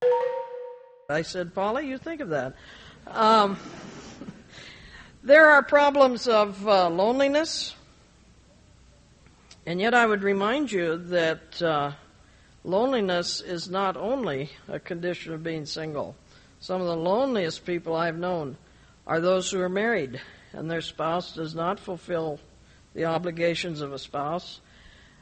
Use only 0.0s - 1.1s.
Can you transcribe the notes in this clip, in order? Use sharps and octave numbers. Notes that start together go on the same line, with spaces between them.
B4
A#5
C5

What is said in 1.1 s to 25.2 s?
I said, Polly, you think of that. Um, there are problems of uh, loneliness, and yet I would remind you that uh, loneliness is not only a condition of being single. Some of the loneliest people I've known are those who are married and their spouse does not fulfill the obligations of a spouse.